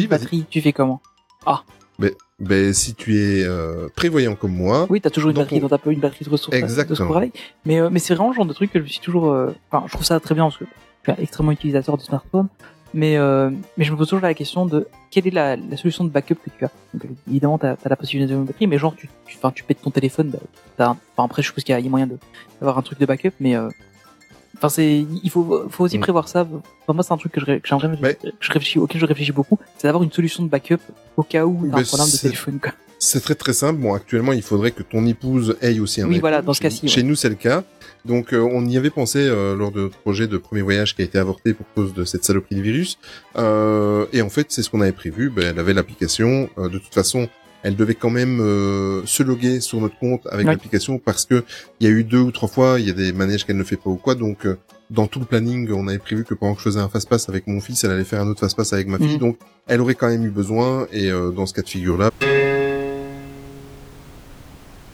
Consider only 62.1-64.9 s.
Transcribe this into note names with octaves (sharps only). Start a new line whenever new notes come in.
C#3 G#4 A5